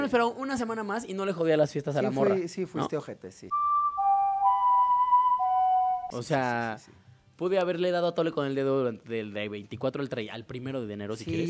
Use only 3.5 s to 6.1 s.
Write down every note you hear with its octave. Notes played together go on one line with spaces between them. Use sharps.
D6
G5
B5
F#5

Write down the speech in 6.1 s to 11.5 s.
o sí, sea, sí, sí, sí. pude haberle dado a tole con el dedo durante del de 24 al, tre- al primero de enero, si Sí, quieres.